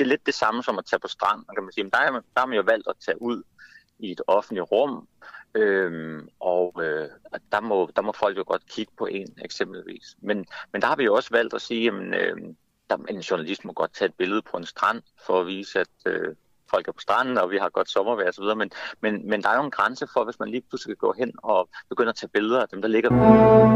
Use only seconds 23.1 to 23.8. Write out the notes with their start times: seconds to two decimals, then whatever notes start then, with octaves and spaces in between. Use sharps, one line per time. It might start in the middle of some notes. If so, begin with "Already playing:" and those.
Already playing: C2 B2
23.19 A3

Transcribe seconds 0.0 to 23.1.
er lidt det samme som at tage på strand. kan man sige, men der, er, der er man jo valgt at tage ud i et offentligt rum, øhm, og øh, der, må, der må folk jo godt kigge på en eksempelvis. Men, men der har vi jo også valgt at sige, at øh, der, en journalist må godt tage et billede på en strand for at vise, at øh, folk er på stranden, og vi har godt sommervejr osv., men, men, men der er jo en grænse for, hvis man lige pludselig går hen og begynder at tage billeder af dem, der ligger